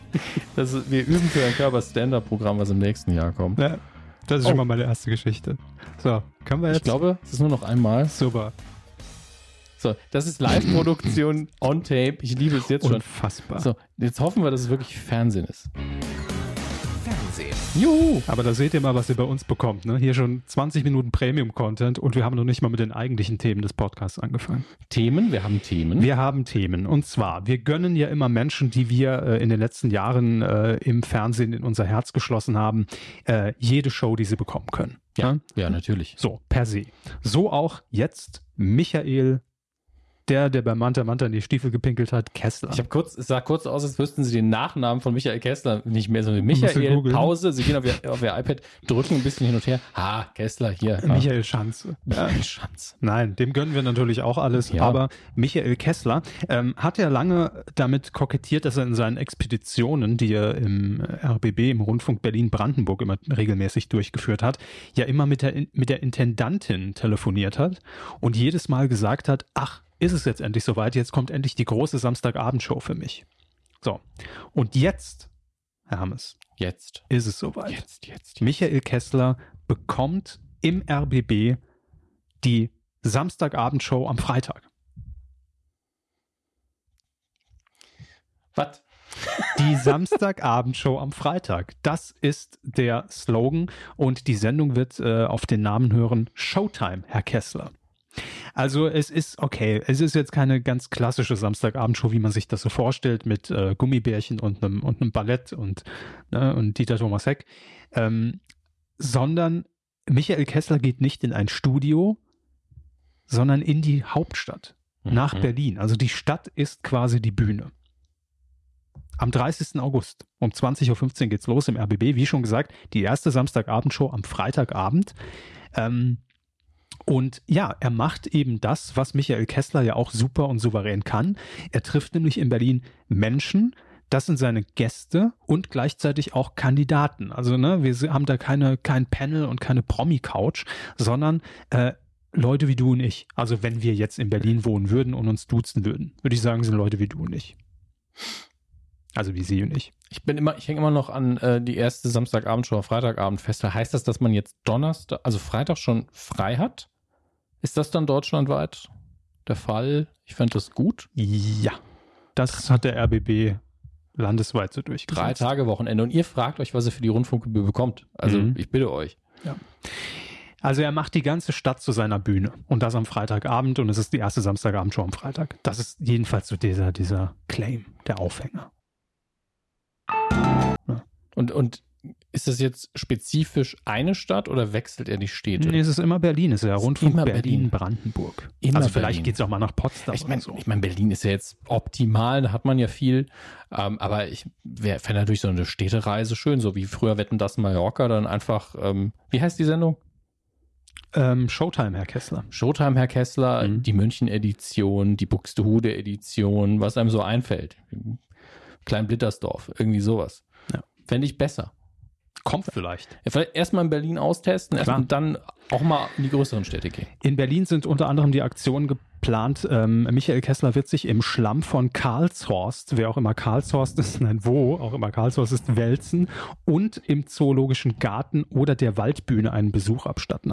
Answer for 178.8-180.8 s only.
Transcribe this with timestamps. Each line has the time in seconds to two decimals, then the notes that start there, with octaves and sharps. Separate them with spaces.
180.09 A4 A5 D#6
180.31 C2 A#3 F4 F6
180.44 C3 E3 A#3 D4 E6
180.59 F#2 D#4 E4 A4 A#4 A5